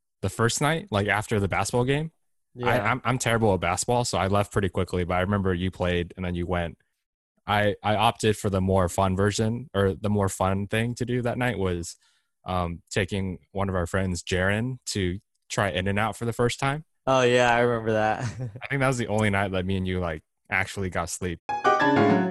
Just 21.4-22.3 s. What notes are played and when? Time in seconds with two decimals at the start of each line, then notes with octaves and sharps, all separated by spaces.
21.49 G#5
21.64 G4 D#5 F#5 G5 D6 F#6
21.80 C#3 D4 A5 B5 G#6 A6
21.96 A2 D3 G#3 C#4 F5
22.10 F#3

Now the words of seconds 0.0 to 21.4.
the first night like after the basketball game yeah. I, I'm, I'm terrible at basketball so i left pretty quickly but i remember you played and then you went i i opted for the more fun version or the more fun thing to do that night was um, taking one of our friends Jaron to try In-N-Out for the first time. Oh yeah, I remember that. I think that was the only night that me and you like actually got sleep